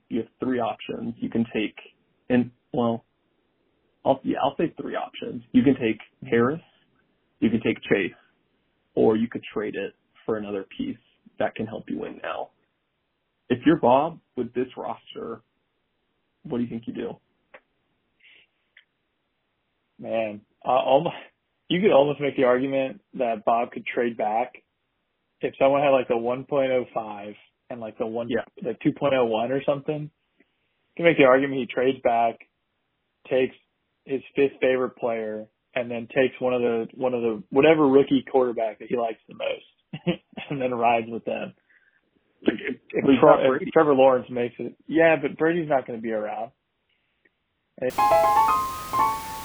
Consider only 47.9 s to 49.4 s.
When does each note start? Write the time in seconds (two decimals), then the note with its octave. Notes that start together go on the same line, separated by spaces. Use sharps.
47.98 G#5 C6
48.11 E5 G#5
48.23 G#5 C6
48.36 A5 C#6
48.48 C6 D#6
48.93 C6
48.99 A5 C#6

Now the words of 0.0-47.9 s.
you have three options. You can take, and well, I'll yeah, I'll say three options. You can take Harris, you can take Chase, or you could trade it for another piece that can help you win now. If you're Bob with this roster, what do you think you do? Man, uh, almost you could almost make the argument that Bob could trade back if someone had like a 1.05 and like the one yeah. the 2.01 or something. You can make the argument he trades back, takes his fifth favorite player, and then takes one of the one of the whatever rookie quarterback that he likes the most, and then rides with them. If, if, if Trevor Lawrence makes it, yeah, but Brady's not going to be around. And